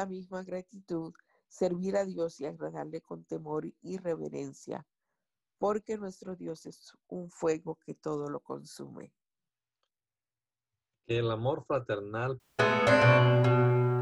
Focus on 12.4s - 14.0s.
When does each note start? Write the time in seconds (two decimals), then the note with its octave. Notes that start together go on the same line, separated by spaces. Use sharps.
12.59 G#3 A3 B3
12.87 C4 D4
13.02 B2
13.44 B2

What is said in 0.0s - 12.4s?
misma gratitud servir a Dios y agradarle con temor y reverencia, porque nuestro Dios es un fuego que todo lo consume. Que el amor fraternal